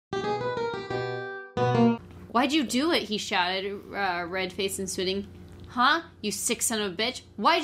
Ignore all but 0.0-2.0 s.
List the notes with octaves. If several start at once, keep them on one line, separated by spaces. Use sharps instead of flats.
G4
B2 G#4
B4
A#4
G4
B2 G4
B2 B3
A#3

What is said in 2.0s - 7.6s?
Why'd you do it? He shouted, uh, red faced and sweating. Huh? You sick son of a bitch! Why'd